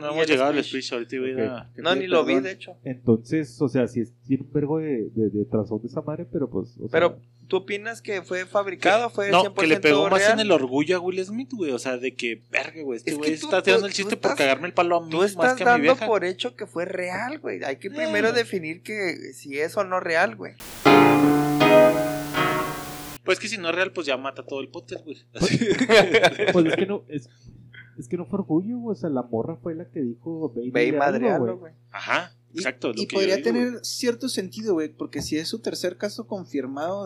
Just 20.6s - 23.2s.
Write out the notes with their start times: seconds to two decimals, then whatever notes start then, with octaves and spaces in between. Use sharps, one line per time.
20.85 A#2 D3 G3 C4 F4 G#4
21.23 D3
21.60 E3 G#3 B3 D#4 G#4
22.34 C3 D#3 F#3 A#3